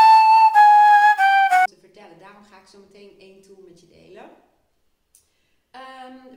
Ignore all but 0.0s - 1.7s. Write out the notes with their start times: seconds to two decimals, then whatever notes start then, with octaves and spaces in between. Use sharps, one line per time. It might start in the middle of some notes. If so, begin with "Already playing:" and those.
Already playing: A5
0.54 G#5
1.18 G5
1.50 F#5